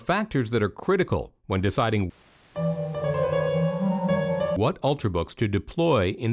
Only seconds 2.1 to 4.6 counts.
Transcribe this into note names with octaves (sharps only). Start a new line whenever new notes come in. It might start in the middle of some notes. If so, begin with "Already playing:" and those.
E3 D5
D#3
D3 D5
C#5
C5
B4
D#3 C#5
E3
F3
G3
F#3
F3
D#3 C#5
F3
D5